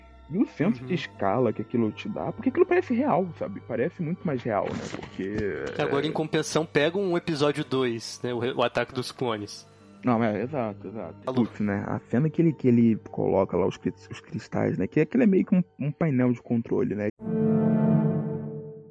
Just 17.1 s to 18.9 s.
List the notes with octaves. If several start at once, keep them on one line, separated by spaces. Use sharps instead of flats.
G#2 D3 D#3 F3 F#3 A3